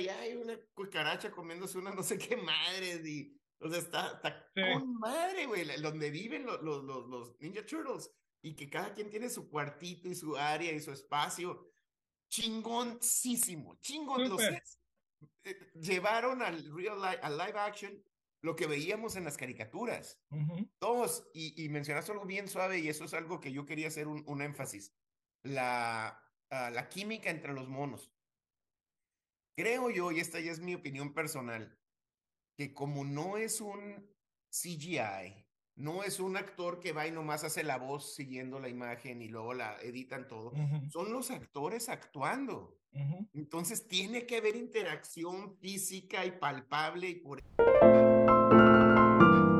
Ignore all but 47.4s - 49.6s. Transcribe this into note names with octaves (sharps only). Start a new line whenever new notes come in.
A#4
C5
D5
A#2 A3 C4 C5 E5
C6 E6
A#2 A3 C4 E6
F6
E6
F6
E6
F6
C6 E6
G2 E3 A#3 D6 F6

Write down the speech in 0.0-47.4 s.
y hay una cucaracha comiéndose una no sé qué madre. Y, o sea, está, está con madre, güey, donde viven los, los, los, Ninja Turtles y que cada quien tiene su cuartito y su área y su espacio. Chingoncísimo, chingón. Los sets eh, llevaron al real al live action lo que veíamos en las caricaturas. Dos, y, y, mencionaste algo bien suave y eso es algo que yo quería hacer un, un énfasis. La, ah, la química entre los monos. Creo yo, y esta ya es mi opinión personal, que como no es un CGI, no es un actor que va y nomás hace la voz siguiendo la imagen y luego la editan todo, son los actores actuando. Entonces tiene que haber interacción física y palpable y por